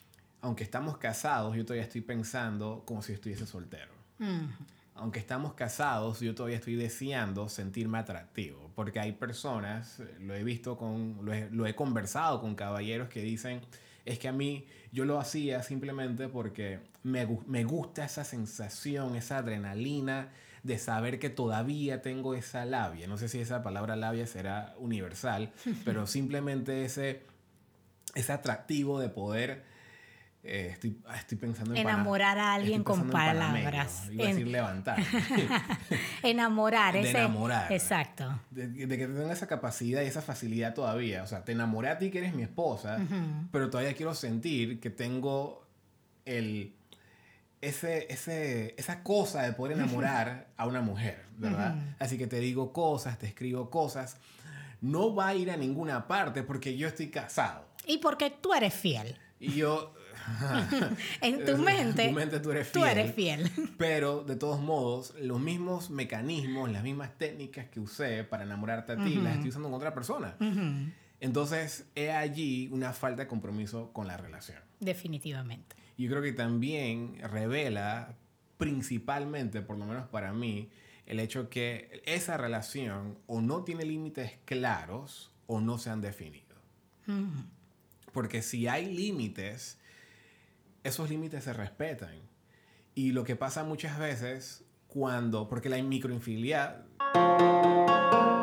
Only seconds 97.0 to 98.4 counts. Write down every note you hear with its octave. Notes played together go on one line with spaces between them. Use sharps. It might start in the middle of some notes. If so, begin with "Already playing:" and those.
Already playing: C#4
F3
F3
F3
C#4
A#3